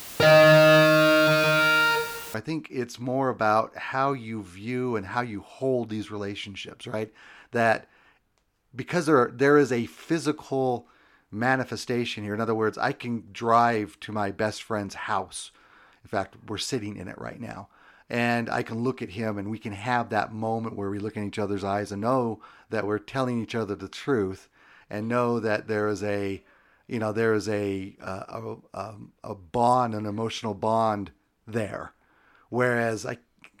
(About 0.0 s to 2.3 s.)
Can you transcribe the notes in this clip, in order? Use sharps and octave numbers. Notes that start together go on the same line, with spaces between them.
A#4 D#5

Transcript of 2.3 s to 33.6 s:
I think it's more about how you view and how you hold these relationships, right? That because there there is a physical manifestation here. In other words, I can drive to my best friend's house. In fact, we're sitting in it right now. And I can look at him and we can have that moment where we look in each other's eyes and know that we're telling each other the truth and know that there is a you know there is a a, a, a bond an emotional bond there. Whereas i